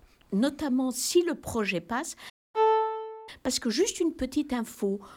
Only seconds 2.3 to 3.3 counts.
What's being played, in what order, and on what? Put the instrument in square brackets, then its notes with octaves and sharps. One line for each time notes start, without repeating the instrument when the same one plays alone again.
[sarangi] A4